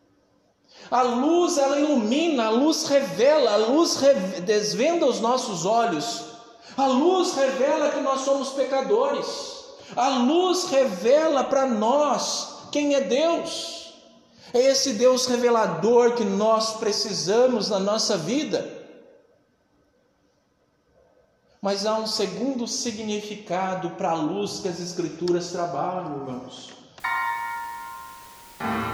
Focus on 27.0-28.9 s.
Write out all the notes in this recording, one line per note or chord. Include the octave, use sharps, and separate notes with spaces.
A#5 C6 F6 A6 A#6 C#7
D#2 A2